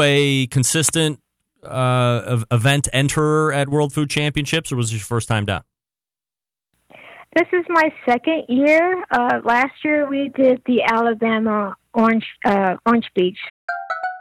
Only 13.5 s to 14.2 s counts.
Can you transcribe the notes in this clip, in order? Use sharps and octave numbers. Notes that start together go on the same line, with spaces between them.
F5 G5
E5 F#5
F#5